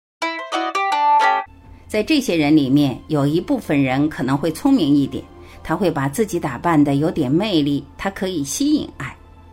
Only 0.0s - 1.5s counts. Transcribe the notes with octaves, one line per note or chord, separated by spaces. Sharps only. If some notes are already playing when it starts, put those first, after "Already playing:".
E4
C5
E4 F#4 D5 D#5
G4
D4
A3 C#4 D#4 G4